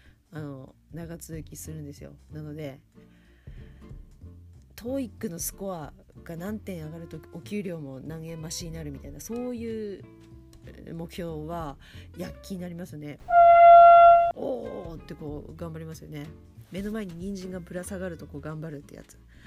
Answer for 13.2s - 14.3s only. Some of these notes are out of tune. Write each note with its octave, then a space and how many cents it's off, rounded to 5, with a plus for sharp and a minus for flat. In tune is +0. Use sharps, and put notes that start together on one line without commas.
F5 -30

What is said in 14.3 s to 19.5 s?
おおってこう頑張りますよね。目の前に人参がぶら下がるとこう頑張るってやつ。